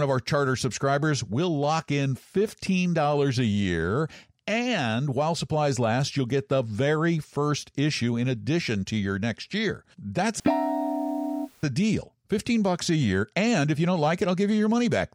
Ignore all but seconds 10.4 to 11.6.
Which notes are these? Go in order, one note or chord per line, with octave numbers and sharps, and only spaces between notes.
C4 D4 E5 F#5 A#5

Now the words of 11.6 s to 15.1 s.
a deal. 15 bucks a year. And if you don't like it, I'll give you your money back.